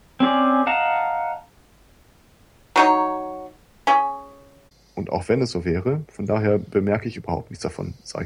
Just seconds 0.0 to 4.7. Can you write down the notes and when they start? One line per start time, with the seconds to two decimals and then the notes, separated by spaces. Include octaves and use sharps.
0.20 C4 C#4 G#4 D5
0.67 D#5 F5 F#5 A5 A#5
2.76 F#3 D#4 C#5
3.87 C#4 G#4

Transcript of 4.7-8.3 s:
Und auch wenn es so wäre, von daher bemerke ich überhaupt nichts davon, sage